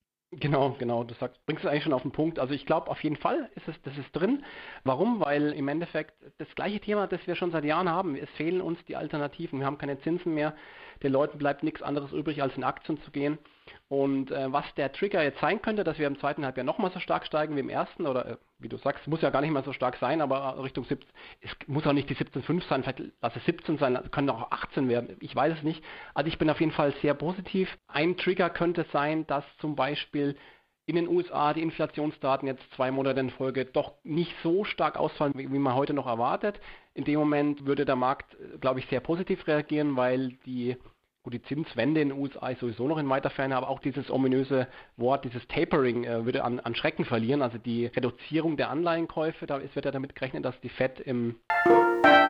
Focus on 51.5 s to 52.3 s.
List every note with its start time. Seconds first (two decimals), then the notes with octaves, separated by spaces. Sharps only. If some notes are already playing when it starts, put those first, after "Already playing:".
Already playing: F5 A5
51.66 F4 A#4
52.04 D4 E5 G5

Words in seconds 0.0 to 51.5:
Genau, genau. Du sagst, bringst es eigentlich schon auf den Punkt. Also ich glaube auf jeden Fall ist es, das ist drin. Warum? Weil im Endeffekt das gleiche Thema, das wir schon seit Jahren haben. Es fehlen uns die Alternativen. Wir haben keine Zinsen mehr. Den Leuten bleibt nichts anderes übrig, als in Aktien zu gehen. Und äh, was der Trigger jetzt sein könnte, dass wir im zweiten Halbjahr nochmal so stark steigen wie im ersten, oder äh, wie du sagst, muss ja gar nicht mal so stark sein, aber Richtung 17, es muss auch nicht die 17,5 sein, vielleicht lass es 17 sein, können auch 18 werden, ich weiß es nicht. Also ich bin auf jeden Fall sehr positiv. Ein Trigger könnte sein, dass zum Beispiel in den USA die Inflationsdaten jetzt zwei Monate in Folge doch nicht so stark ausfallen, wie, wie man heute noch erwartet. In dem Moment würde der Markt, glaube ich, sehr positiv reagieren, weil die Gut, die Zinswende in den USA ist sowieso noch in weiter Ferne, aber auch dieses ominöse Wort, dieses Tapering, äh, würde an, an Schrecken verlieren. Also die Reduzierung der Anleihenkäufe, da ist, wird ja damit gerechnet, dass die Fed im